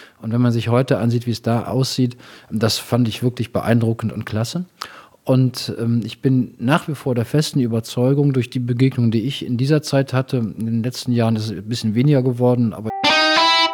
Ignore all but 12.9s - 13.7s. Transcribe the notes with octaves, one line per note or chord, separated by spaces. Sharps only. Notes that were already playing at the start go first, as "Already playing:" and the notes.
Already playing: G4
D4
D#4
E4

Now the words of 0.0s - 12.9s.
Und wenn man sich heute ansieht, wie es da aussieht, das fand ich wirklich beeindruckend und klasse. Und ähm, ich bin nach wie vor der festen Überzeugung, durch die Begegnung, die ich in dieser Zeit hatte, in den letzten Jahren ist es ein bisschen weniger geworden, aber